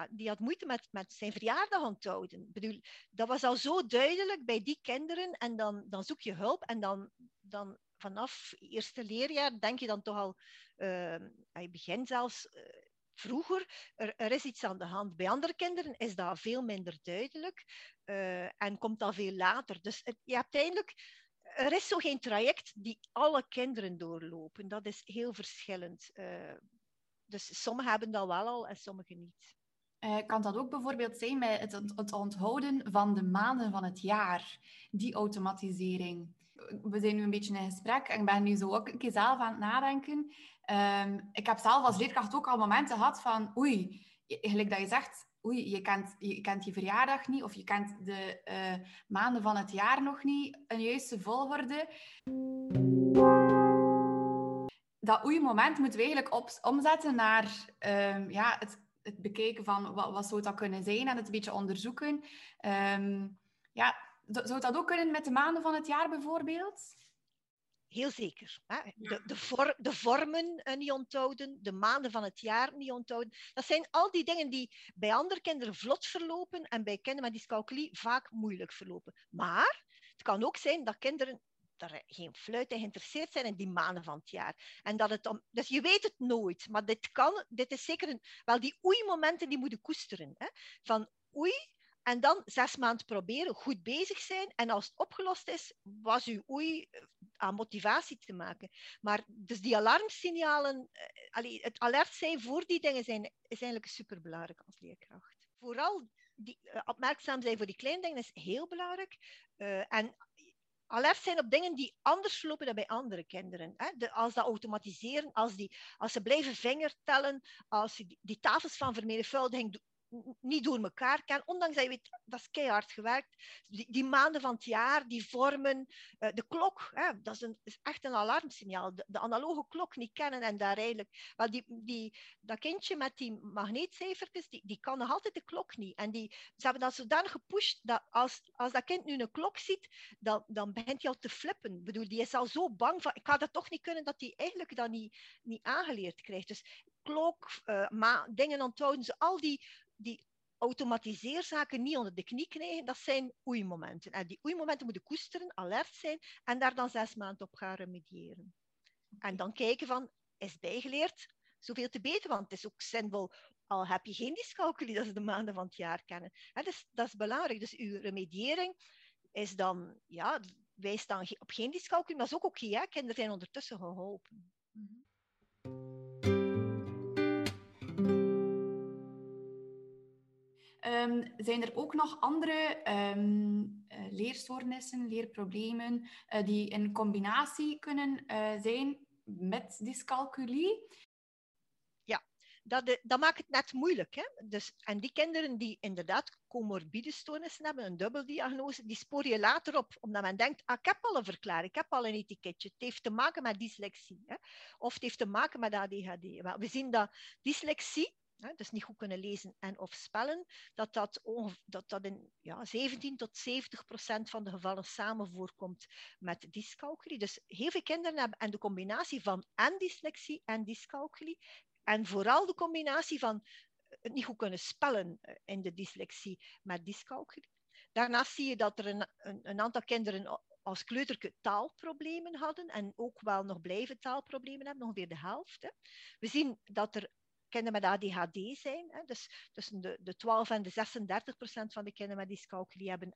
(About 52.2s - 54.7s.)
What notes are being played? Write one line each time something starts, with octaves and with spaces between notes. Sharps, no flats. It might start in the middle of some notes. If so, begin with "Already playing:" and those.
C4
C3 F#3
C4 G4 G#4 C5
G#4